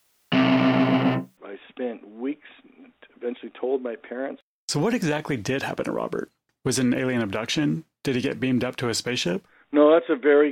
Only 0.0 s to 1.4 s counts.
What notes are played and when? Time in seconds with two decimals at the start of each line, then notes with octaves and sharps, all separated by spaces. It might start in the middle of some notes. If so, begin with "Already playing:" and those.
0.33 B1 C3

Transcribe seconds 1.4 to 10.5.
I spent weeks. Eventually, told my parents. So, what exactly did happen to Robert? Was it an alien abduction? Did he get beamed up to a spaceship? No, that's a very